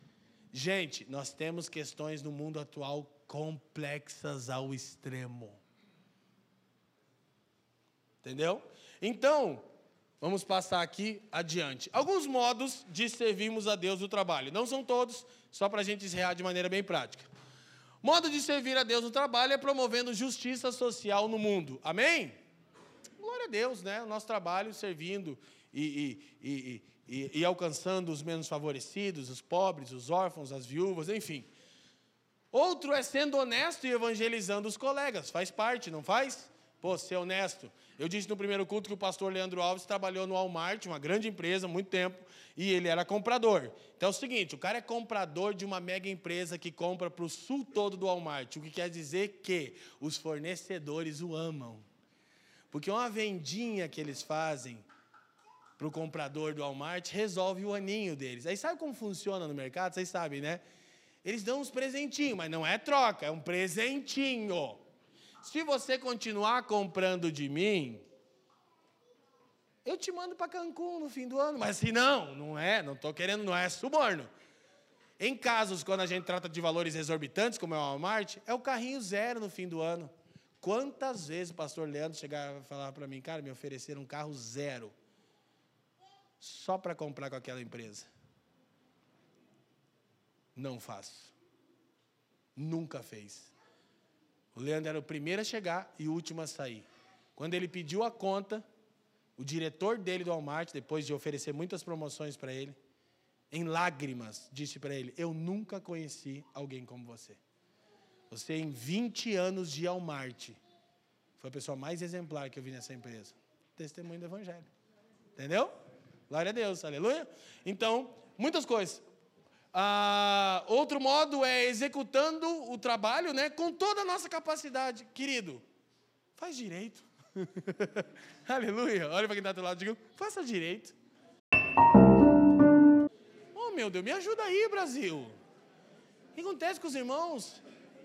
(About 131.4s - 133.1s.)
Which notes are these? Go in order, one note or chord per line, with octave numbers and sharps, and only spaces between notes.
E7
A#5
C2
D4
D4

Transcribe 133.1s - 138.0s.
Oh, meu Deus, me ajuda aí, Brasil. O que acontece com os irmãos?